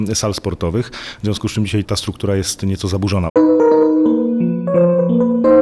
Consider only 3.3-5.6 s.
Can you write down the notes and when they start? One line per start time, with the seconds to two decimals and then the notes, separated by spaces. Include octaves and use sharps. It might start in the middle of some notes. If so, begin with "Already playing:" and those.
3.36 D#4 B4
3.60 A#4
3.71 D#4
3.82 B4
4.06 A#3 B4
4.40 F3
4.67 C#5
4.74 F3 C5
4.98 B4
5.09 A#3
5.20 B4
5.44 D#4 C5